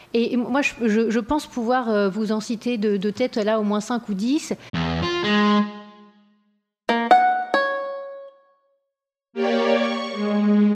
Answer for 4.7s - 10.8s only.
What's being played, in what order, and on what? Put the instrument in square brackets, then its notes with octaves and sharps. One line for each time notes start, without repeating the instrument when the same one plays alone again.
[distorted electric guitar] E2
F4
G#3
[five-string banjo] A#3
F#5
C#5
[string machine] A#3 G4 C#5 D5
C#6
G#3